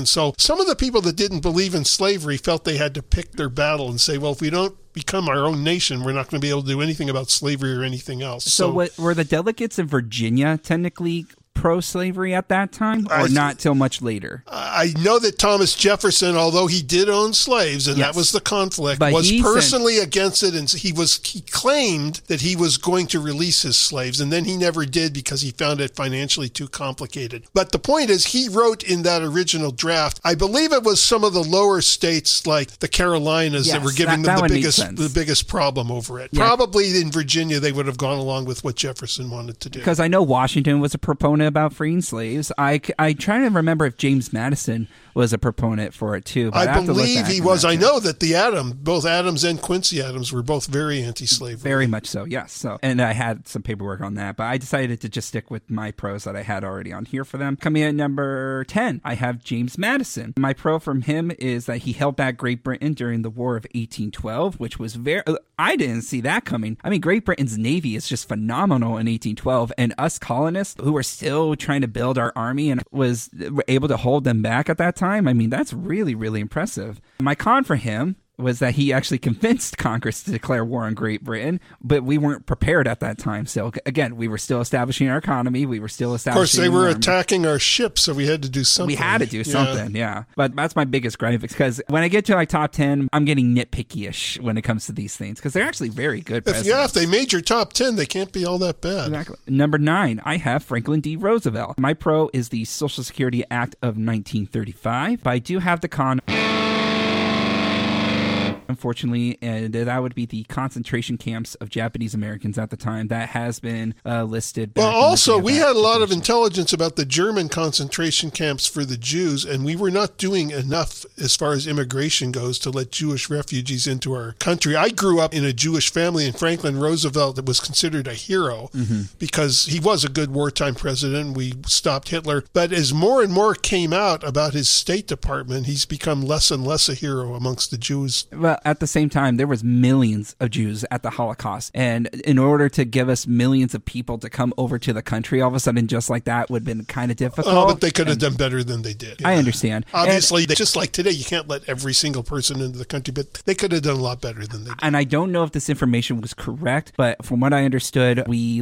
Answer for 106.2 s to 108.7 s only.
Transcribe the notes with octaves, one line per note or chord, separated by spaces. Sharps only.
G2 A3